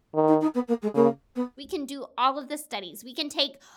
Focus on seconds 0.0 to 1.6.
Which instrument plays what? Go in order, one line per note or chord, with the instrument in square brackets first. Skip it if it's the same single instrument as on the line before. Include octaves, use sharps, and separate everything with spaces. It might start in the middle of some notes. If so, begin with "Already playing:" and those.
[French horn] D#3
[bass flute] D#4
D#4
B3
A#3
G#3
[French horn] C#3 [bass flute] A#3
[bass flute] B3